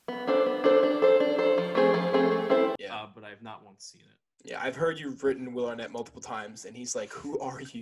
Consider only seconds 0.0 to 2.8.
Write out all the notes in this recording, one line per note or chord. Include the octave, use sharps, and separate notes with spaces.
B3
D4 A4 C5
B3
D4 A4 C5
D4
A4 C5
D4
A4 C5
F3
A3 C4 G#4 C5
F3
A3 C4 G#4 C5
A3
C4 E4 A4 C5